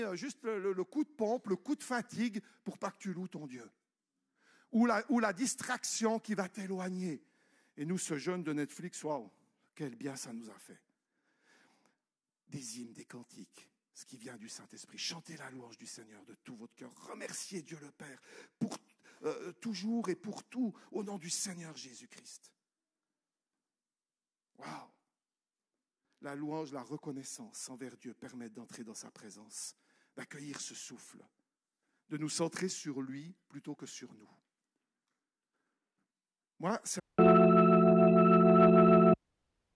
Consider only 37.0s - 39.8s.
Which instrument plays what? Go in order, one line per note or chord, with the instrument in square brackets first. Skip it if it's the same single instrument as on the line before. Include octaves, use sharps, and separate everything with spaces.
[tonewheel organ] F3 A3 F#4 E5 E6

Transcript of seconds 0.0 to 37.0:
euh, juste le, le coup de pompe, le coup de fatigue pour pas que tu loues ton Dieu ou la, distraction qui va t'éloigner. Et nous, ce jeune de Netflix, waouh, quel bien ça nous a fait. Des hymnes, des cantiques, ce qui vient du Saint-Esprit. Chantez la louange du Seigneur de tout votre cœur. Remerciez Dieu le Père pour euh, toujours et pour tout au nom du Seigneur Jésus-Christ. Waouh! La louange, la reconnaissance envers Dieu permettent d'entrer dans sa présence, d'accueillir ce souffle, de nous centrer sur lui plutôt que sur nous. Moi, c'est